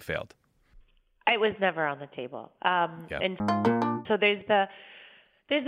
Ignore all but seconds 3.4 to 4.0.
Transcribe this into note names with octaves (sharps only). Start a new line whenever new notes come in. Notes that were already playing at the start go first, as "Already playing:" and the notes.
Already playing: G#2
F4
A#2 A#3
D4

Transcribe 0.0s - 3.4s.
failed. It was never on the table. Um. And